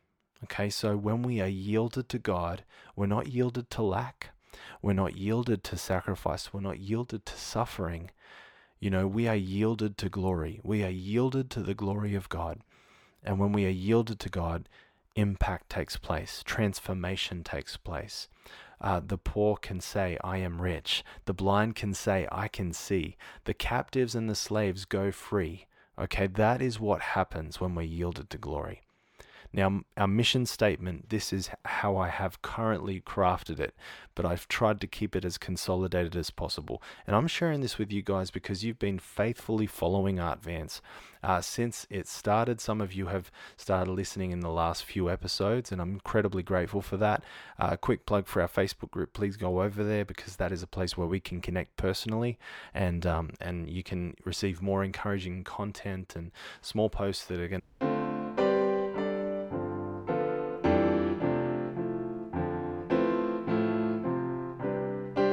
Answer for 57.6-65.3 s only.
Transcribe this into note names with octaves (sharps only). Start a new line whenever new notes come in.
D3 A3 C4 F4
G3 C4 G4 B4 D5
G3 D4 A4 D5
G2 D3 F3 C4
D3 F3 B3 F4 A4
F2 E3 G3 D4 A4
C3 F3 A3 D4
F3 A3 E4
F2 D3 F3
F3 A3 C4 E4 B4
A2 F3 A3 E4
C3 F3 C4
C3 G3 D4 G4 B4
G3 D4 G4 C5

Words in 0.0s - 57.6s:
Okay, so when we are yielded to God, we're not yielded to lack. We're not yielded to sacrifice. We're not yielded to suffering. You know, we are yielded to glory. We are yielded to the glory of God. And when we are yielded to God, impact takes place, transformation takes place. Uh, the poor can say, I am rich. The blind can say, I can see. The captives and the slaves go free. Okay, that is what happens when we're yielded to glory. Now, our mission statement, this is how I have currently crafted it, but I've tried to keep it as consolidated as possible. And I'm sharing this with you guys because you've been faithfully following Artvance uh, since it started. Some of you have started listening in the last few episodes, and I'm incredibly grateful for that. Uh, quick plug for our Facebook group: please go over there because that is a place where we can connect personally, and um, and you can receive more encouraging content and small posts that are going